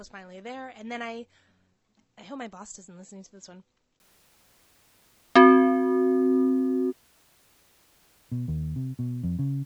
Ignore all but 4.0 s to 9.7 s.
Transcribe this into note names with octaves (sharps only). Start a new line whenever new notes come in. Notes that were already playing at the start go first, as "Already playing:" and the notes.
C4 F#4
B2
D#2
C3
B2
F2
C#3